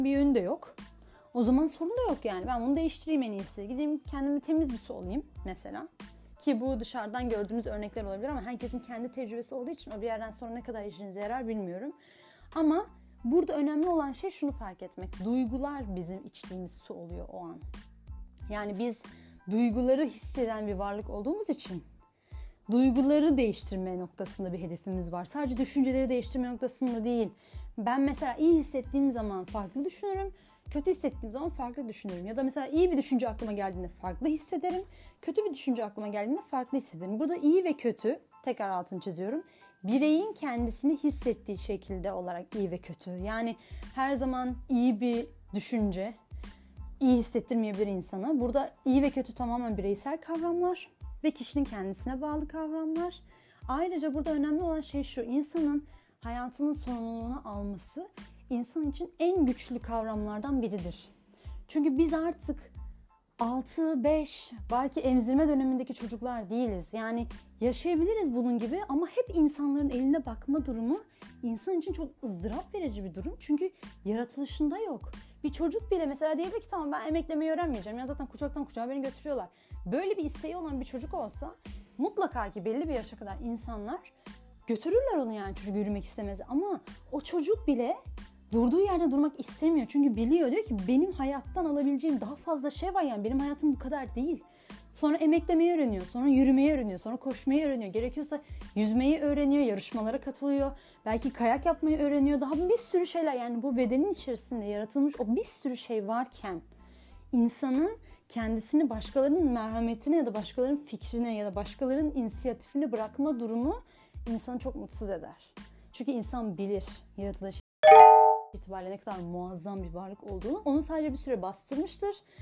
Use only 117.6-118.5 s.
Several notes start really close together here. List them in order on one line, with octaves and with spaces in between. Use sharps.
D#5 G5 A4 A5 F#5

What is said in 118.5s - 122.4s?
itibariyle ne kadar muazzam bir varlık olduğunu. Onu sadece bir süre bastırmıştır.